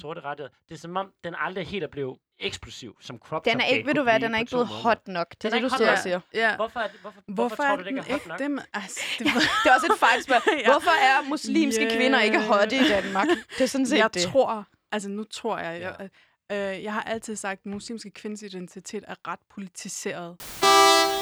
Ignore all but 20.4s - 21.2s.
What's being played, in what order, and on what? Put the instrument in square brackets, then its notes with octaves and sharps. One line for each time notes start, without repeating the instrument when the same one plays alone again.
[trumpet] E4 [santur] G4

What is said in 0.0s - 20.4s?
sorte rettigheder. Det er som om, den aldrig helt er blevet eksplosiv, som crop Den er ikke, ved du hvad, den er ikke blevet hot nok. Det er det, du sidder og siger. Ja. Hvorfor, er det, hvorfor, hvorfor, Hvorfor, tror du, det ikke er hot ikke nok? dem? Altså, det ved, Det er også et fejlspørg. Ja. Hvorfor er muslimske Ja. kvinder ikke hotte i Danmark? Det er sådan set jeg det. tror, altså nu tror jeg, jeg, øh, jeg har altid sagt, at muslimske kvinders identitet er ret politiseret.